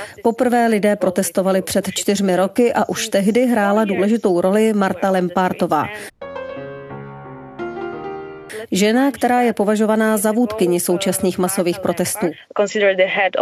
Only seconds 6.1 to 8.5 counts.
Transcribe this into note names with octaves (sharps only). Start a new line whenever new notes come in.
F2 C#5
C5
C#5
C#3
C#2
C3
D#2 F4
G4
F4
D#3
G4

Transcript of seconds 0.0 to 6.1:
Poprvé lidé protestovali před čtyřmi roky a už tehdy tehdy hrála důležitou roli Marta Lempártová,